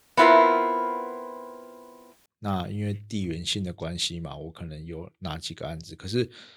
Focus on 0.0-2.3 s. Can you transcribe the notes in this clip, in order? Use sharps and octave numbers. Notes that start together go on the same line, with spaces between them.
B3 C4 E4 F4 A#4 B4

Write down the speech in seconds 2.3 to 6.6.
那因为地缘性的关系嘛，我可能有哪几个案子，可是